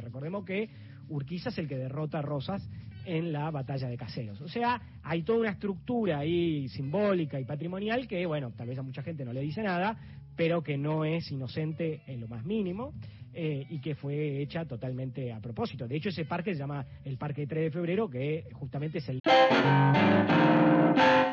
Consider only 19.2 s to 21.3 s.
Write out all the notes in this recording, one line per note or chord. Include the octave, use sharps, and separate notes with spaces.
E4 C5 G5
A3 A#3 C#4 F#4 G4 A#4
C#3 A#4
G#2 F#3 D4
D3 D#3 F3 A#3
C4 C5 F#5 G#5 A5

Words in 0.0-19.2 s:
Recordemos que Urquiza es el que derrota a Rosas en la batalla de Caseros. O sea, hay toda una estructura ahí simbólica y patrimonial que, bueno, tal vez a mucha gente no le dice nada, pero que no es inocente en lo más mínimo eh, y que fue hecha totalmente a propósito. De hecho, ese parque se llama el Parque 3 de Febrero, que justamente es el